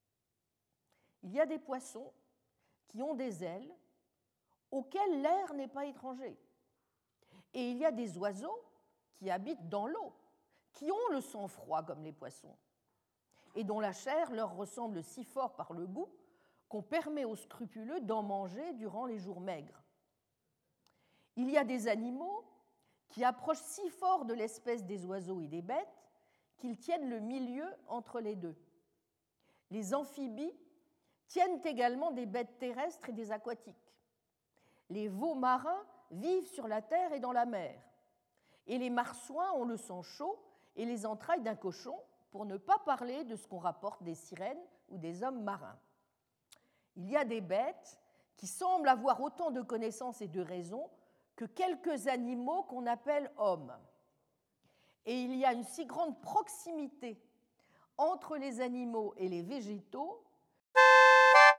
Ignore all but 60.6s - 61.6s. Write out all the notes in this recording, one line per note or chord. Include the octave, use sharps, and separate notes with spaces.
C5 A5
D5 G5 A5 C6